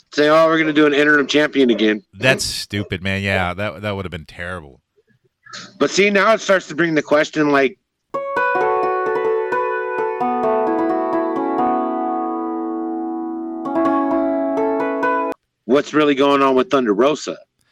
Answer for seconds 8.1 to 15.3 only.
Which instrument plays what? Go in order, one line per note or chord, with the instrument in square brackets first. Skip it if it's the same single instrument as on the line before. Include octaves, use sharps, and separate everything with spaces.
[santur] C#5
B4
F#4
A4
F#4
A4
B4
A4
B4
A4
B3
A3
E4
E4
F#4
E4
C#4
B3
C#4
E4
C#4
E4
A4
B4
B4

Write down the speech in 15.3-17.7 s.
what's really going on with Thunder Rosa?